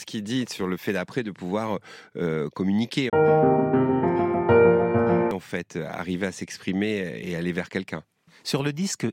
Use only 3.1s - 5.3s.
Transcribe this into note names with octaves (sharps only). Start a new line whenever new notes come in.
D#3 A#4
D#3
C3
C3
C3
C3
F3
F3
F3
A#2 A#4
F3
F3
A#2
F3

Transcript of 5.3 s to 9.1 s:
en fait, arriver à s'exprimer et aller vers quelqu'un. Sur le disque